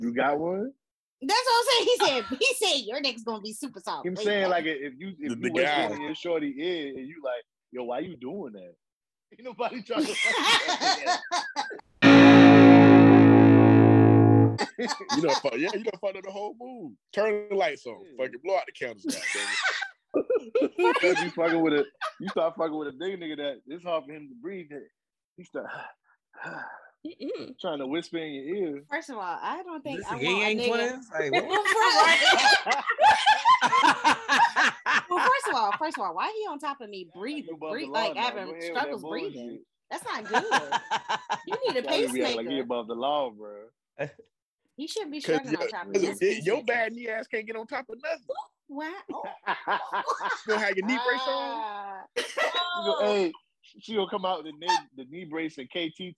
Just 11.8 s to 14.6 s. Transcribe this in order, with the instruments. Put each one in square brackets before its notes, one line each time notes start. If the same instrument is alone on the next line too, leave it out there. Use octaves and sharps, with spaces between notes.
[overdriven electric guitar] A2 C#4